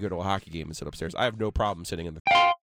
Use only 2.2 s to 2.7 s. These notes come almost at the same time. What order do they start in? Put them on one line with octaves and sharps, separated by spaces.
G5 F5 C6